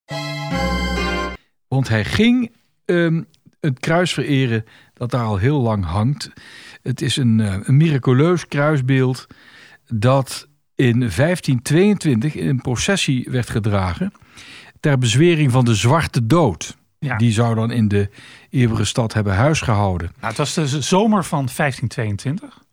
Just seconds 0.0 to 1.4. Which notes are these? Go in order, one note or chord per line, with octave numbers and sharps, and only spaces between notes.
D3 E5 G#5 C6
B1 F3 C4 C6 C#6 G6
G2 F4 G4